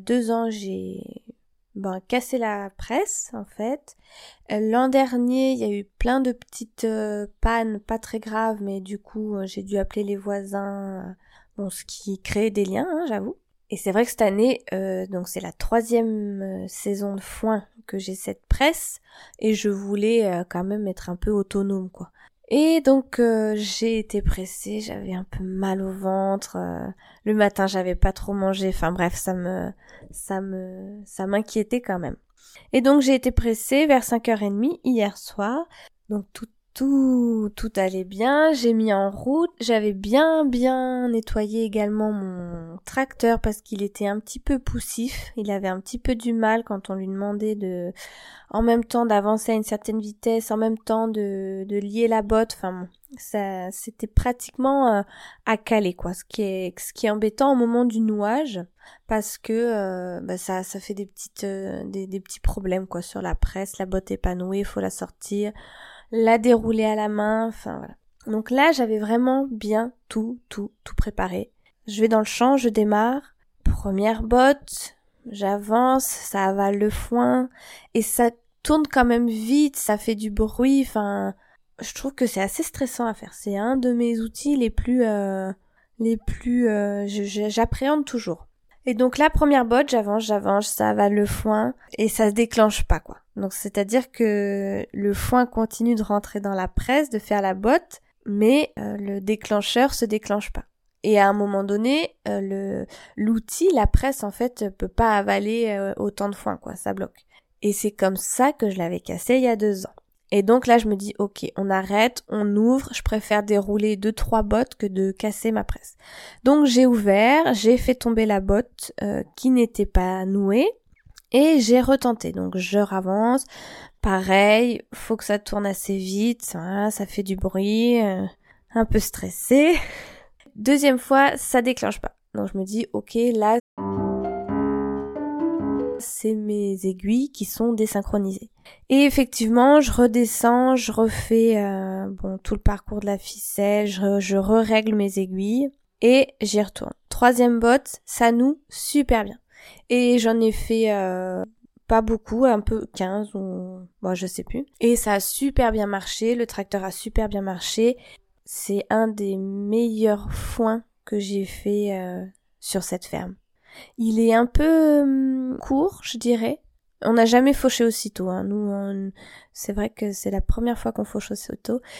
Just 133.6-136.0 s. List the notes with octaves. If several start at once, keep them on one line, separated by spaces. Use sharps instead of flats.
G2
C2
F5
C#2
D4
E4
C#2
B4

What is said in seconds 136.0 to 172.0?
c'est mes aiguilles qui sont désynchronisées. Et effectivement, je redescends, je refais euh, bon tout le parcours de la ficelle, je, je re-règle mes aiguilles et j'y retourne. Troisième botte, ça noue super bien. Et j'en ai fait euh, pas beaucoup, un peu 15 ou bon, je sais plus. Et ça a super bien marché, le tracteur a super bien marché. C'est un des meilleurs foins que j'ai fait euh, sur cette ferme. Il est un peu hum, court, je dirais. On n'a jamais fauché aussitôt. Hein. Nous, c'est vrai que c'est la première fois qu'on fauche aussitôt.